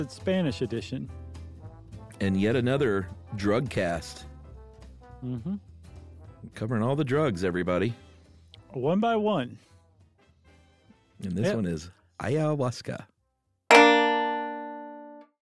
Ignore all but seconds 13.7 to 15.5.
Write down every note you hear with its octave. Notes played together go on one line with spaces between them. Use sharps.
A#3 D4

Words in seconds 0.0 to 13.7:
at Spanish edition. and yet another drug cast. Covering all the drugs, everybody. One by one. And this Yeah. one is ayahuasca.